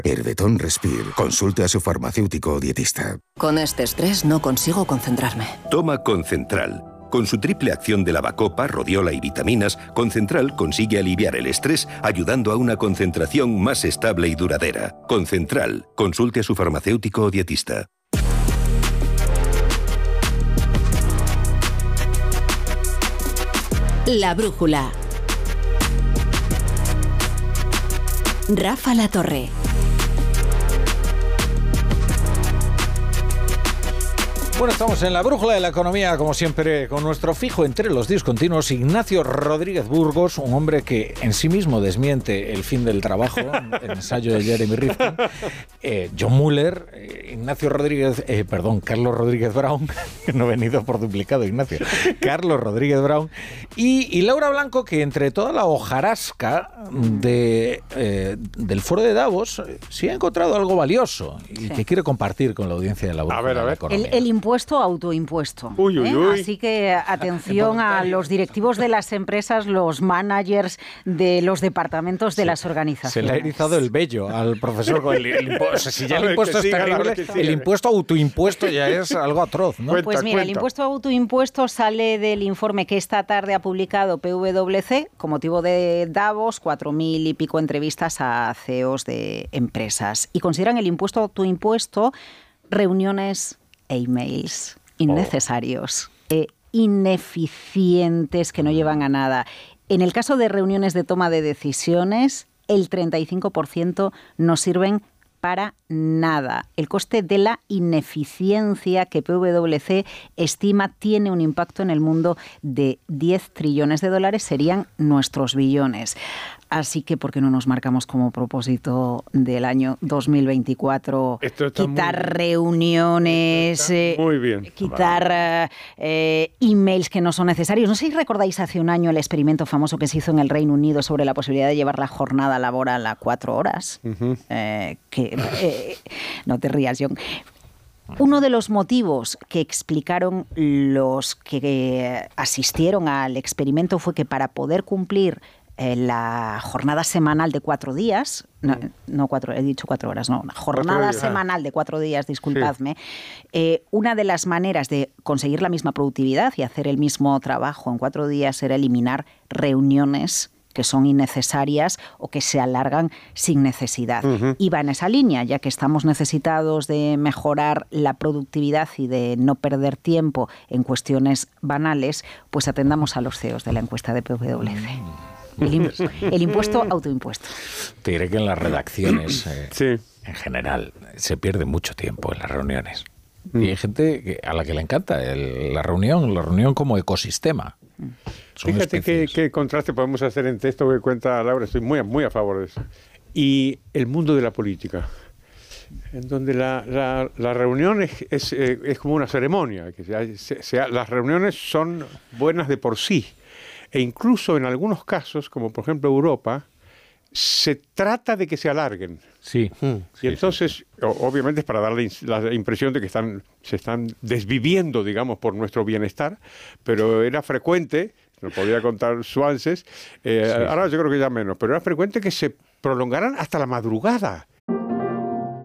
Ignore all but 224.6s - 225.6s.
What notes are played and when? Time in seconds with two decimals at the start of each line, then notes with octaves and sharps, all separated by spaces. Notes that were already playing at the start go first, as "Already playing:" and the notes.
224.68 F3 A#3 G4
224.89 C3 F4
224.99 G4
225.09 G3 A#3 F4
225.31 C3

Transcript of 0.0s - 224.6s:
Herbetón Respir. Consulte a su farmacéutico o dietista. Con este estrés no consigo concentrarme. Toma Concentral. Con su triple acción de lavacopa, rodiola y vitaminas, Concentral consigue aliviar el estrés ayudando a una concentración más estable y duradera. Concentral. Consulte a su farmacéutico o dietista. La brújula. Rafa La Torre. Bueno, estamos en la brújula de la economía, como siempre, con nuestro fijo entre los discontinuos, Ignacio Rodríguez Burgos, un hombre que en sí mismo desmiente el fin del trabajo, el ensayo de Jeremy Rifkin, eh, John Muller, eh, Ignacio Rodríguez, eh, perdón, Carlos Rodríguez Brown, que no he venido por duplicado, Ignacio, Carlos Rodríguez Brown, y, y Laura Blanco, que entre toda la hojarasca de, eh, del foro de Davos, eh, sí ha encontrado algo valioso y Sí. que quiere compartir con la audiencia de la brújula ver, a de la ver. economía. El, el impuesto autoimpuesto. Uy, uy, ¿eh? uy. Así que atención a los directivos de las empresas, los managers de los departamentos de las organizaciones. Se le ha erizado el vello al profesor con el, el impuesto. O sea, si ya es terrible, el impuesto autoimpuesto ya es algo atroz, ¿no? Pues mira, el impuesto autoimpuesto sale del informe que esta tarde ha publicado PwC con motivo de Davos, cuatro mil y pico entrevistas a CEOs de empresas. Y consideran el impuesto autoimpuesto reuniones e emails innecesarios e ineficientes que no llevan a nada. En el caso de reuniones de toma de decisiones, el 35% no sirven para nada. El coste de la ineficiencia que PwC estima tiene un impacto en el mundo de 10 trillones de dólares, serían nuestros billones. Así que, ¿por qué no nos marcamos como propósito del año 2024 Esto está quitar muy- reuniones, eh, Muy bien. quitar eh, eh, emails que no son necesarios. No sé si recordáis hace un año el experimento famoso que se hizo en el Reino Unido sobre la posibilidad de llevar la jornada laboral a cuatro horas. Eh, que, eh, no te rías, John. Uno de los motivos que explicaron los que asistieron al experimento fue que para poder cumplir eh, la jornada semanal de cuatro días, no, no cuatro, he dicho cuatro horas, no, una jornada días, ah. semanal de cuatro días, disculpadme, eh, una de las maneras de conseguir la misma productividad y hacer el mismo trabajo en cuatro días era eliminar reuniones que son innecesarias o que se alargan sin necesidad. Ujú. Y va en esa línea, ya que estamos necesitados de mejorar la productividad y de no perder tiempo en cuestiones banales, pues atendamos a los CEOs de la encuesta de PwC. El, im- el impuesto autoimpuesto. Te diré que en las redacciones, eh, en general, se pierde mucho tiempo en las reuniones. Mm. Y hay gente que- a la que le encanta el- la reunión, la reunión como ecosistema. Son Fíjate qué, qué contraste podemos hacer entre esto que cuenta Laura, estoy muy, a- muy a favor de eso, y el mundo de la política, en donde la, la- la reunión es, es, eh, es como una ceremonia, que se- se- se- las reuniones son buenas de por sí, e incluso en algunos casos, como por ejemplo Europa, se trata de que se alarguen. Sí. Y entonces, o- obviamente es para dar la impresión de que están, se están desviviendo, digamos, por nuestro bienestar, pero era frecuente, nos podía contar Suances, eh, ahora yo creo que ya menos, pero era frecuente que se prolongaran hasta la madrugada.